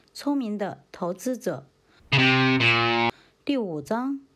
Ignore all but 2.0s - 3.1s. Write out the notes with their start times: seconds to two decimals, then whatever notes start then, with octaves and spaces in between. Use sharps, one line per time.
2.13 C#3
2.19 C3
2.60 A#2